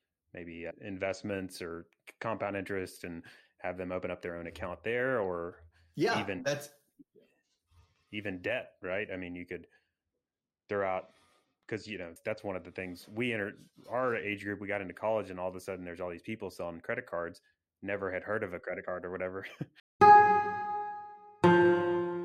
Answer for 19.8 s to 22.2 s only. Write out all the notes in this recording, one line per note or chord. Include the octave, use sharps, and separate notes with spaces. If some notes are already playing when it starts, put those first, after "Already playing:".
G#4
F3